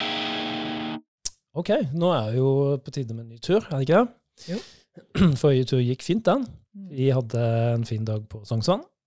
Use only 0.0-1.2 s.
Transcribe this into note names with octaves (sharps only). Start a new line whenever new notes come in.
A#3 D#4 G#4 E5 G5